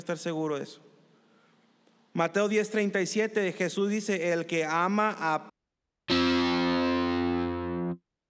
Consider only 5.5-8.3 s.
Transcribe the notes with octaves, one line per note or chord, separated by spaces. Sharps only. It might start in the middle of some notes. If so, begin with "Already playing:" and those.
F3 C4